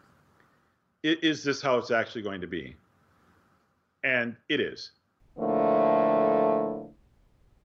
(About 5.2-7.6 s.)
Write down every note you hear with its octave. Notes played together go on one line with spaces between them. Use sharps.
A2 D3 F3 A3 A#3